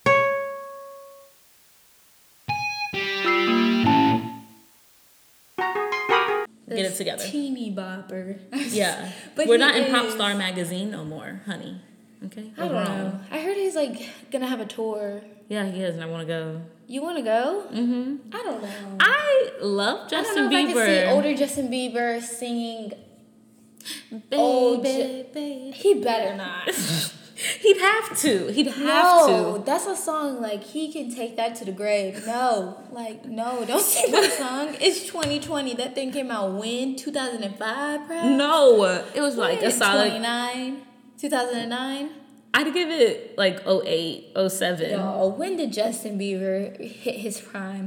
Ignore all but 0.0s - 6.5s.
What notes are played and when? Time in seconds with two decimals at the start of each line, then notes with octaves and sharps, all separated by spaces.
0.06 C#5
2.50 G#5
2.94 G3
3.24 F4 E6 C7
3.48 A#3
3.84 A2 C#4 E4 A5
5.58 F#4 A#5
5.75 G#4
5.92 C6
6.09 F#4 G4 A#4 G#5 B5 D#6
6.28 G#4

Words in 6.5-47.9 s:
This Get it together. Teeny bopper. yeah. but we're not is. in Pop Star magazine no more, honey. Okay. I don't know. I heard he's like gonna have a tour. Yeah, he is, and I want to go. You want to go? Mm-hmm. I don't know. I love Justin I don't know Bieber. I could see older Justin Bieber singing. Baby, old, baby. He better not. He'd have to. He'd have no, to. That's a song like he can take that to the grave. No, like no, don't sing that song. It's 2020. That thing came out when 2005, perhaps. No, it was like a solid 29, 2009. I'd give it like 08, 07. Yo, when did Justin Bieber hit his prime?